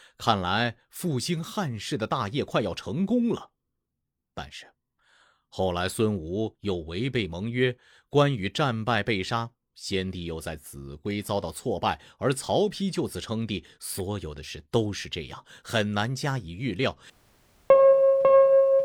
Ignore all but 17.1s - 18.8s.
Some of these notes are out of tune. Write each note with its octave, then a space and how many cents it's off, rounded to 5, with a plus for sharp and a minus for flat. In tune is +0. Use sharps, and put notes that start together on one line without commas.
C#5 -40
C#5 -40